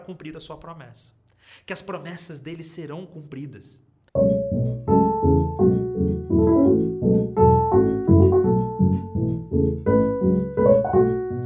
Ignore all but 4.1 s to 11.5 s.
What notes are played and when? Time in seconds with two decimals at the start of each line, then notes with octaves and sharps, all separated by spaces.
4.15 C#2 B2 F#3 A3 C#5
4.51 B1 B2 A3
4.87 C#2 C#3 F#3 A3 A4
5.22 E2 C#3 E3 A3
5.59 C#2 B2 F#3 A3 F#4
5.95 E2 C#3 F#3 A3
6.29 E2 B2 F#3 A3 E4
6.38 A4
6.47 E4
6.56 C#4
6.65 A1 A2 E3 A3 F#4
7.01 C#2 B2 F#3 A3
7.37 E1 E2 B2 F#3 A4
7.72 A1 A2 A3 F#4
8.07 F#1 F#2 F#3 A3 E4
8.20 F#4
8.32 F#4
8.43 B1 B2 F#3 A3 A4
8.79 F#1 F#2 F#3 A3
9.14 B1 A2 E3
9.51 E2 C#3 A3
9.86 A1 A2 A3 B4
10.21 C#2 C#3 F#3
10.57 C#2 B2 A3 B4
10.66 C#5
10.84 F#5
10.93 B1 A2 A3 F#4
11.30 B2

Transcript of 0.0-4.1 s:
cumprir a sua promessa. Que as promessas dele serão cumpridas.